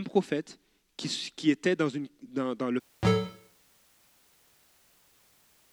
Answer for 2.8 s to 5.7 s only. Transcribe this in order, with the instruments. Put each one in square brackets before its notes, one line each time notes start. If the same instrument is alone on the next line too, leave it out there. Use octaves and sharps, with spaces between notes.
[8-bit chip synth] A2 F#3 A4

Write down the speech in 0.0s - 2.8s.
prophète, qui, était dans, le